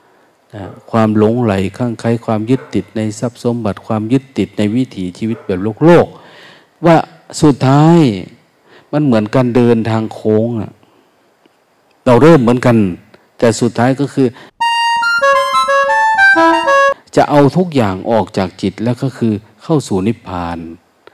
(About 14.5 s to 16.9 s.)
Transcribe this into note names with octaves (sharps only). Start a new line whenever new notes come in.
A#5
F6
C#5
C6
E6
C#5
A5
G5
E4
A#5
C#5